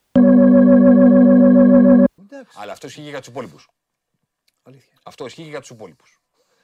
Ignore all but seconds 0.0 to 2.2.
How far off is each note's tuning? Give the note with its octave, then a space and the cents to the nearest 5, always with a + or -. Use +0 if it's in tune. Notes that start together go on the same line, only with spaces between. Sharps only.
G3 -10 B3 +5 C#5 +0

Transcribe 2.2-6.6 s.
εντάξει. Αλλά αυτό ισχύει και για τους υπόλοιπους. Αλήθεια. Αυτό ισχύει και για τους υπόλοιπους.